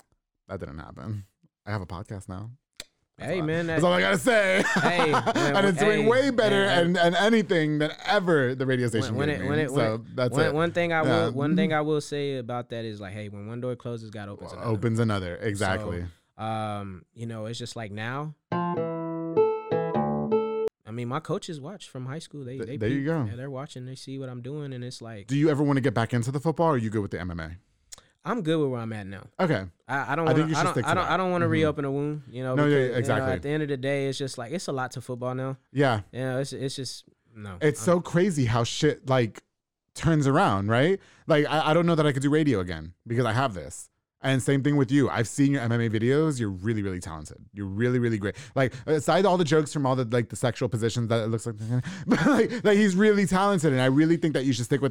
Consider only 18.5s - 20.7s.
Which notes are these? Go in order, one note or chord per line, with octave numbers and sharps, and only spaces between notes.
F3
E3
A4
E3
D2
A4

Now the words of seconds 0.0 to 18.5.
That didn't happen. I have a podcast now. That's hey all- man, that, That's all I gotta say. Hey, yeah, and it's doing way better hey, and, and anything than ever the radio station when gave it- when it- when so that's one, it. one thing I Yeah. will one thing I will say about that is like, hey, when one door closes, God opens another. Opens another exactly. Um, you know, it's just like now.